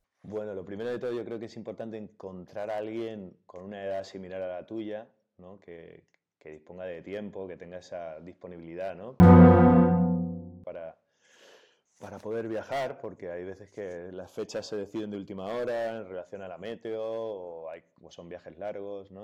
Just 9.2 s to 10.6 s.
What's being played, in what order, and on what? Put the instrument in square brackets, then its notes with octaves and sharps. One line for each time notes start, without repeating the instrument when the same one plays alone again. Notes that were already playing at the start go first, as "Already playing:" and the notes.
Already playing: [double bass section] F#2 F3 B3